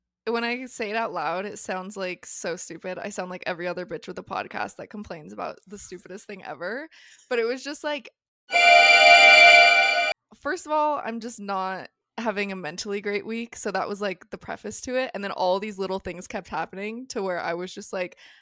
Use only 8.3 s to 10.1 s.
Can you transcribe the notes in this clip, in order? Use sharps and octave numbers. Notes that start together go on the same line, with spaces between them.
D#5 F5 G5 F#6 D7